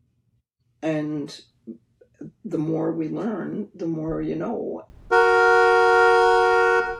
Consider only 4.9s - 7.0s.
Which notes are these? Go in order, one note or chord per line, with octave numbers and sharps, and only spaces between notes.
F#4 A#4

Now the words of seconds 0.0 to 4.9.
And the more we learn, the more you know.